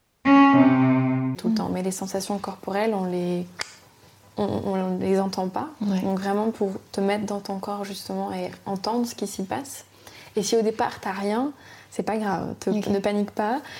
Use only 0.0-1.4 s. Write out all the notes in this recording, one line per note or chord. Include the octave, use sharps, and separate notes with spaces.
C#4
C3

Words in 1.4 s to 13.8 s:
tout le temps, mais les sensations corporelles, on les, on, on les entend pas. Ouais. Donc vraiment pour te mettre dans ton corps justement et entendre ce qui s'y passe. Et si au départ t'as rien, c'est pas grave, te- ne panique pas.